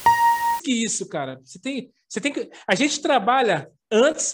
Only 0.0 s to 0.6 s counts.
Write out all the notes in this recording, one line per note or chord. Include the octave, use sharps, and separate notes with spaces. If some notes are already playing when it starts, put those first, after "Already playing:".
A#5